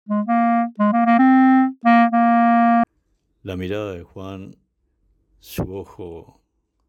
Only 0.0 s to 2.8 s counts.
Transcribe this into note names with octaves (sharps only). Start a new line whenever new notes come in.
G#3
A#3
G#3
A#3
A#3
C4
A#3
A#3